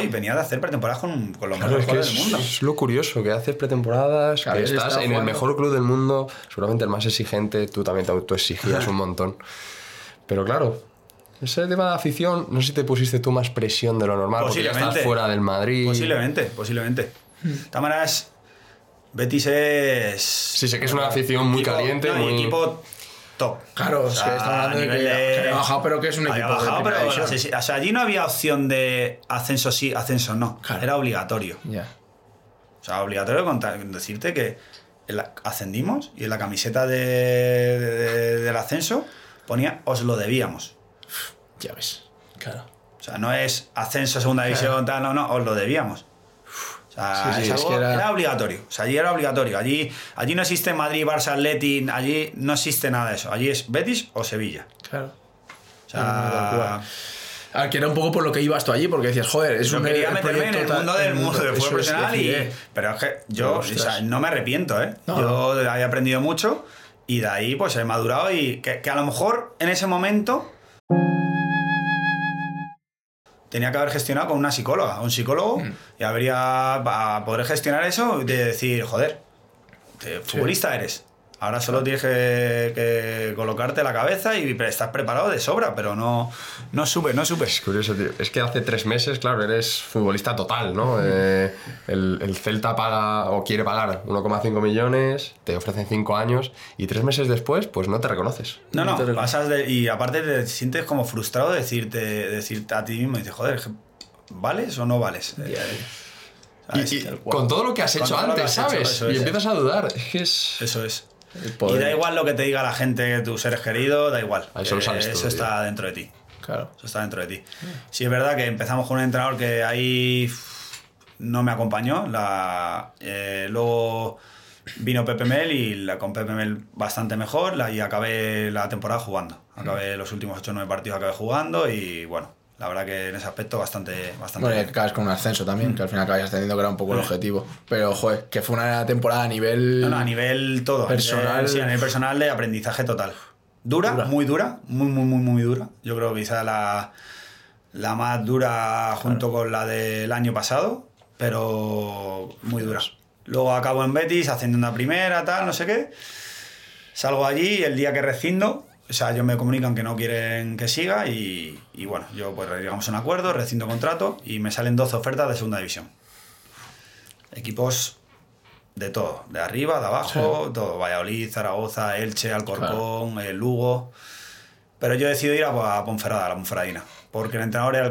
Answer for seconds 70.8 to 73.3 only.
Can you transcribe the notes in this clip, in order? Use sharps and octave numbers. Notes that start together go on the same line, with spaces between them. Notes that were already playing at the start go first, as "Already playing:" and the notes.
D#3 F3 C#4 G#5